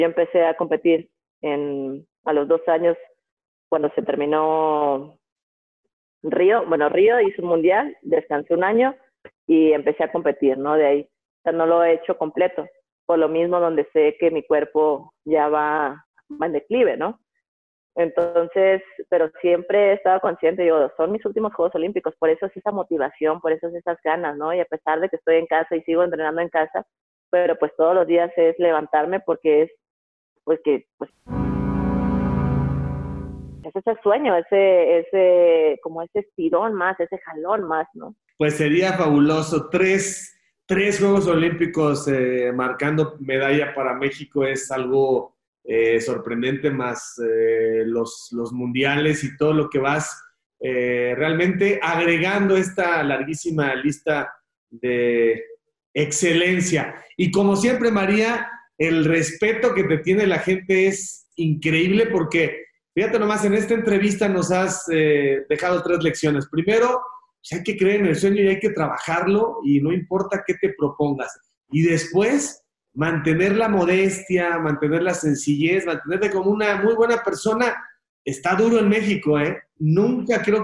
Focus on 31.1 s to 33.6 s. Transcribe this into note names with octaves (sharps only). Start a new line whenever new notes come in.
B1 E2 C#3 G3 B3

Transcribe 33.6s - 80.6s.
es ese sueño, ese, ese, como ese estirón más, ese jalón más, ¿no? Pues sería fabuloso. Tres, tres Juegos Olímpicos eh, marcando medalla para México es algo eh, sorprendente, más eh, los, los mundiales y todo lo que vas eh, realmente agregando esta larguísima lista de excelencia. Y como siempre, María, el respeto que te tiene la gente es increíble porque, fíjate nomás, en esta entrevista nos has eh, dejado tres lecciones. Primero, hay que creer en el sueño y hay que trabajarlo y no importa qué te propongas. Y después, mantener la modestia, mantener la sencillez, mantenerte como una muy buena persona está duro en México, ¿eh? Nunca creo